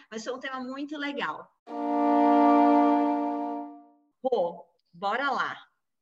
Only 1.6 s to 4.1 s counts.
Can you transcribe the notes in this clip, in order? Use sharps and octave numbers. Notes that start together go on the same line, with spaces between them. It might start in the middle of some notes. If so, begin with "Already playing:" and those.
A#3 D4